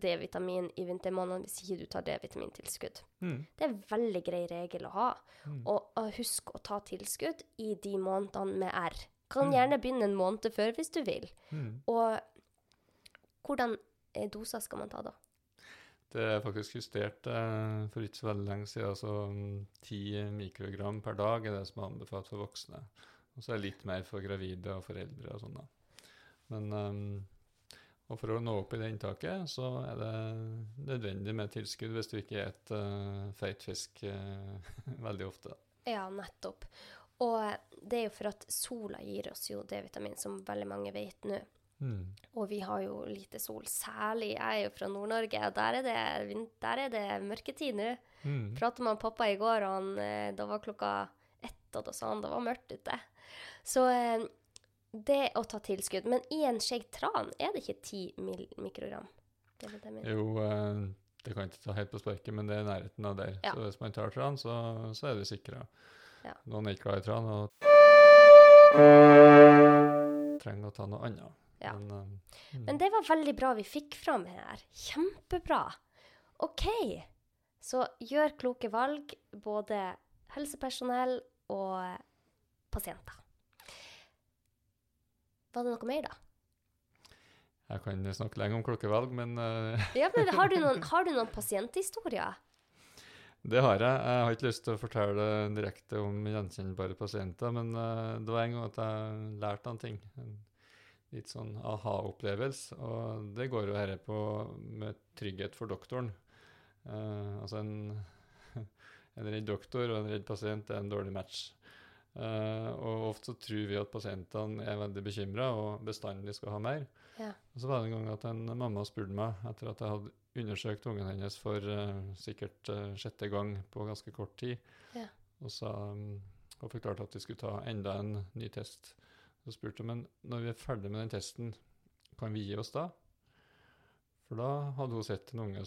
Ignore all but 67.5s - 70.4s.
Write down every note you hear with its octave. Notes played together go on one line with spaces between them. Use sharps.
D5
D3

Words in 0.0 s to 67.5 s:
D-vitamin i vintermånedene hvis ikke du tar D-vitamintilskudd. Mm. Det er en veldig grei regel å ha. Og uh, husk å ta tilskudd i de månedene med R. Kan gjerne begynne en måned før hvis du vil. Mm. Og hvordan eh, doser skal man ta da? Det er faktisk justert eh, for ikke så veldig lenge siden. Altså mm, 10 mikrogram per dag er det som er anbefalt for voksne. Og så er det litt mer for gravide og foreldre og sånn, da. Men ehm, og for å nå opp i det inntaket, så er det nødvendig med tilskudd hvis du ikke spiser uh, feit fisk uh, veldig ofte. Ja, nettopp. Og det er jo for at sola gir oss jo D-vitamin, som veldig mange vet nå. Mm. Og vi har jo lite sol. Særlig jeg er jo fra Nord-Norge, og der er det, der er det mørketid nå. Mm. Pratet med pappa i går, og han, eh, da var klokka ett, og da sa han det var mørkt ute. Så eh, det å ta tilskudd Men i en skjegg tran er det ikke 10 mikrogram. D-vitamin. Jo, eh, det kan jeg ikke ta helt på sparket, men det er nærheten av der. Ja. Så hvis man tar tran, så, så er det sikra. Ja. Noen er ikke glad i tran og